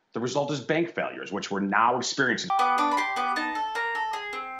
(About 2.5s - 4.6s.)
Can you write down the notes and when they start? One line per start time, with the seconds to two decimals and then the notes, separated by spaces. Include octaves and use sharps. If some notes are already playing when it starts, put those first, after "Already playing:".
Already playing: G4
2.59 B3 D6
2.78 D4 D6
2.91 B5
2.97 G4 C6
3.16 B3 D6
3.36 D#4 A5
3.55 A4
3.75 A#3 A#5
3.95 A4
4.13 G#4
4.33 C4